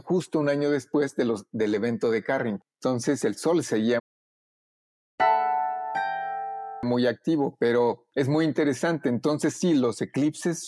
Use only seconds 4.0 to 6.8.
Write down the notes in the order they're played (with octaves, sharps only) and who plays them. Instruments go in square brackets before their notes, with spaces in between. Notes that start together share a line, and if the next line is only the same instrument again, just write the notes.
[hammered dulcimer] A4 [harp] E5 F#5 B5
[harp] G5 A#6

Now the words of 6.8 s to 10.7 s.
muy activo, pero es muy interesante. Entonces sí, los eclipses